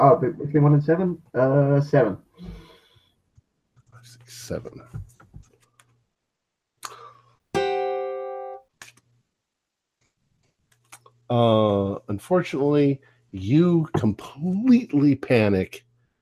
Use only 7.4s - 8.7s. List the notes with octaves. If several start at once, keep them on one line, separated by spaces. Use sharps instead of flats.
G4 C5 F#5 G5